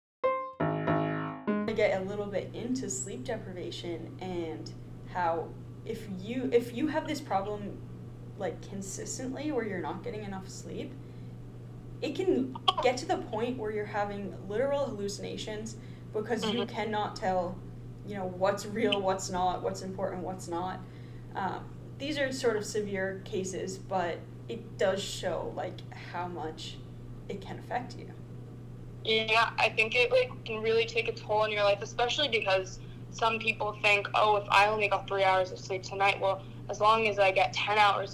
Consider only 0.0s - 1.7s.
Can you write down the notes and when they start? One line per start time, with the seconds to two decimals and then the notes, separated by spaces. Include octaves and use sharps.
0.24 C5
0.60 G#1
0.87 G#1
1.47 G#3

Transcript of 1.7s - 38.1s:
to get a little bit into sleep deprivation and how if you if you have this problem like consistently where you're not getting enough sleep it can get to the point where you're having literal hallucinations because mm-hmm. you cannot tell you know what's real what's not what's important what's not um, these are sort of severe cases but it does show like how much it can affect you. Yeah, I think it like can really take a toll on your life, especially because some people think, oh, if I only got three hours of sleep tonight, well, as long as I get ten hours